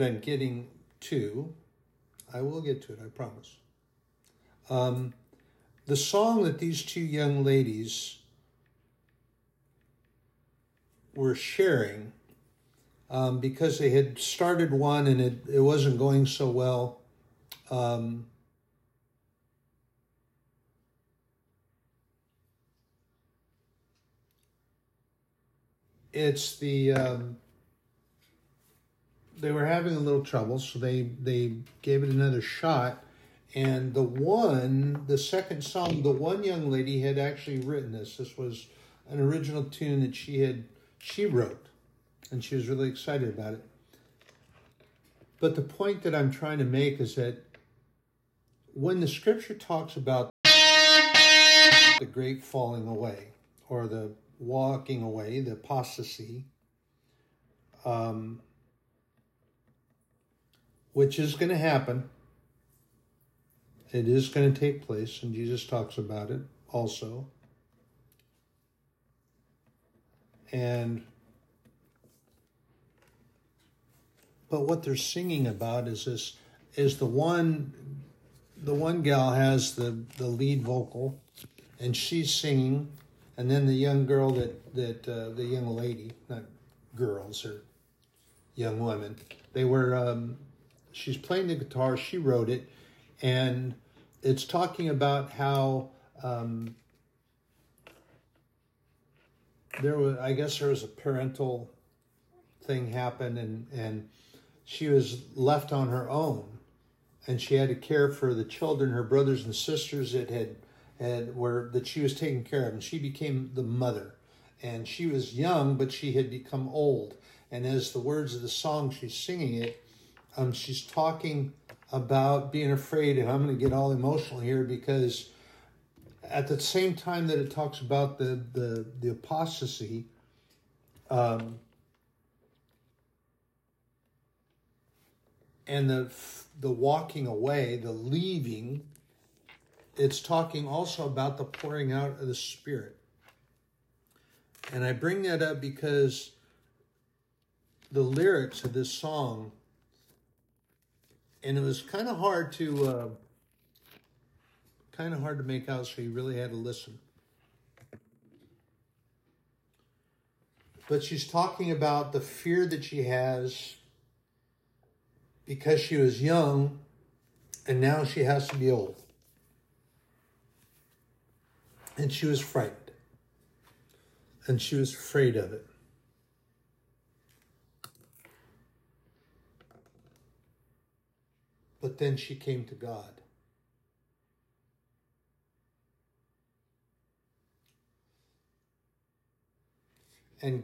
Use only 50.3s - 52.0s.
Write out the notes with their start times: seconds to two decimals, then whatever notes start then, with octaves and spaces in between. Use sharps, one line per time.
50.45 D#4
51.16 D#4
51.73 D#4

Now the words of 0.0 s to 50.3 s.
I'm getting to, I will get to it, I promise. Um, the song that these two young ladies were sharing um, because they had started one and it, it wasn't going so well. Um, it's the um, they were having a little trouble, so they they gave it another shot. And the one, the second song, the one young lady had actually written this. This was an original tune that she had she wrote, and she was really excited about it. But the point that I'm trying to make is that when the scripture talks about